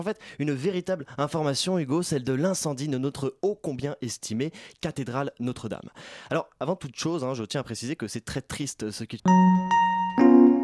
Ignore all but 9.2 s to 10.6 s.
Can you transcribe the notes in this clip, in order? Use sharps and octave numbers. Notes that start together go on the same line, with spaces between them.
F#3 A#5
A#5
B3 C#4 F4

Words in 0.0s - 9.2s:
en fait une véritable information, Hugo, celle de l'incendie de notre ô combien estimée cathédrale Notre-Dame. Alors, avant toute chose, hein, je tiens à préciser que c'est très triste ce qu'il